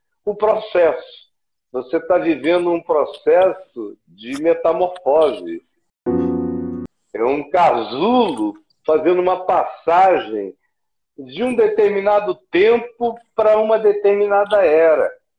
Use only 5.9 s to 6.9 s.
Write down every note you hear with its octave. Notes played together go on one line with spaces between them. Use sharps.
F#2 F3 B3 F#4